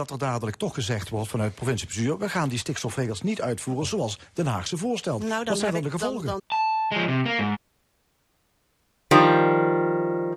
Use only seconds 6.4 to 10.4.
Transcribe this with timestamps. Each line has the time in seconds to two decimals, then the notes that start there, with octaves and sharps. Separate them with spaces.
6.52 A5
6.92 F3 G#3
7.08 C3
7.26 A#3
7.39 G#2
9.11 D#3 F3 G3